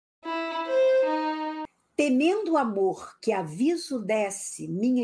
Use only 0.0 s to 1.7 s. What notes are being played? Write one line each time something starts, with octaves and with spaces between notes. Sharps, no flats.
E4
C5
D#4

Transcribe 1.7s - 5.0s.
temendo o amor que aviso desse minha